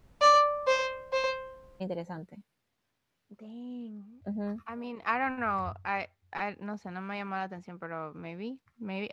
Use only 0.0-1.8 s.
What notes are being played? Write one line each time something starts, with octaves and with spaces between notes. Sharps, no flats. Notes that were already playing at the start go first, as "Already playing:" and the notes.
D5
C5
C5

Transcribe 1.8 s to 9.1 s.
interesante. Dang. I mean, I don't know. I, no sé, no me ha llamado la atención, pero maybe, maybe.